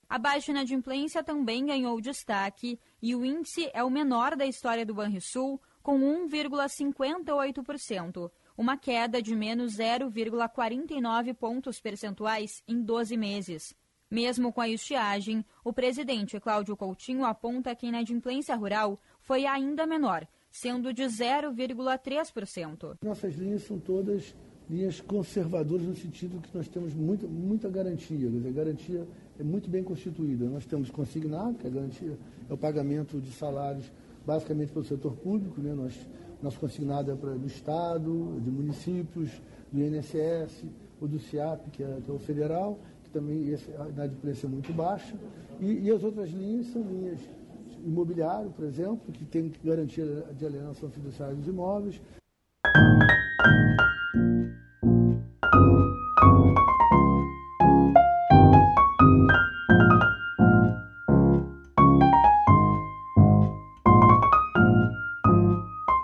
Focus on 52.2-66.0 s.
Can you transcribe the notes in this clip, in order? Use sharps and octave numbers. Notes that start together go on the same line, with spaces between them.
G#6
A#1 G#2 D#3 G6
G#6
A#6
F6
A#1 G#2 D#3 G6
F6
A#1 A#2 F3
A#1 A#2 F3
F6
G1 F2 C#3 F3 D#6
D#6
G1 F2 C#3 F3 C#6
C#6
C6
A#5
C#2 C#3 F3 C6
C#2 C#3 F3 G#5
F5
G1 F2 C3 D#3 G5
G#5
C#6
G1 F2 C3 D#3 D#6
G6
F6
A#1 G#2 F3 G6
F6
D#6
F6
A#1 G#2 F3
C#2 C#3 F3
C#2 C#3 F3 C#6
G5
A#5
G#5
G#1 G#2 D#3 C6
G#1 G#2 D#3
A#1 G#2 F3 C6
C6
C#6
C#6
D#6
A#1 G#2 F3 F6
G#1 G#2 F3 D#6
C6